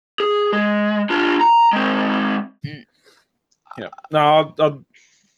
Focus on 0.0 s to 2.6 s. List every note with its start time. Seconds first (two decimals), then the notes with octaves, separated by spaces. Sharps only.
0.20 G#4
0.53 G#3
1.10 D4 F4
1.41 A#5
1.73 G#3 C4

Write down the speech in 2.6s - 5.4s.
Yeah. No, I, I,